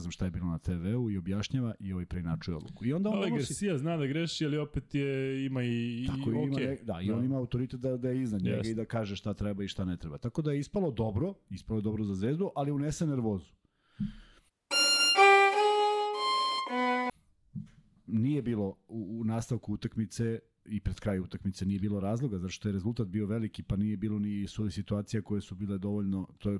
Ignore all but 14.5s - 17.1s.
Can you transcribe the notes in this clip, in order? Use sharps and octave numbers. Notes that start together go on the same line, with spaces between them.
F6
G4
G#4
C6
B3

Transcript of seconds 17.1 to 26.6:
Nije bilo u, u nastavku utakmice i pred kraj utakmice nije bilo razloga, zato što je rezultat bio veliki, pa nije bilo ni situacija koje su bile dovoljno, to je